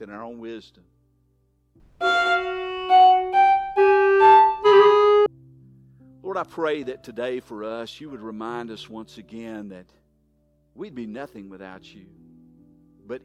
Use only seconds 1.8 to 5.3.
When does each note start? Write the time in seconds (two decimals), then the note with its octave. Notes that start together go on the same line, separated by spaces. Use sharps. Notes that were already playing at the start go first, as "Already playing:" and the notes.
2.02 F#4 F5
2.90 F#5
3.34 G5
3.77 G4 G#5
4.21 A5
4.64 G#4 B5
4.72 G4
4.79 G#4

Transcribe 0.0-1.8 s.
and our own wisdom.